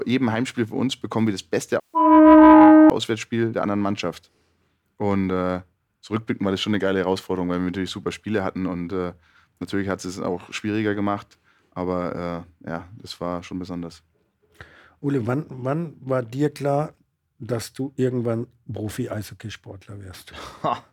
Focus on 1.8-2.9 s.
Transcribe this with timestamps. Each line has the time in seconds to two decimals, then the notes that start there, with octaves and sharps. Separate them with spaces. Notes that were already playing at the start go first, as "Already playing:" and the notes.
1.95 D#4 B5
2.10 B5
2.23 B5
2.38 A5
2.53 G#5